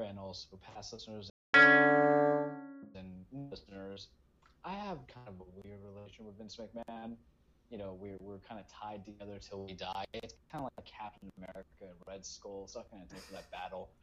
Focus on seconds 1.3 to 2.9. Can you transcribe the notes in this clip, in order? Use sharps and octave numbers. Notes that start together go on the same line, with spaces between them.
D3 C#4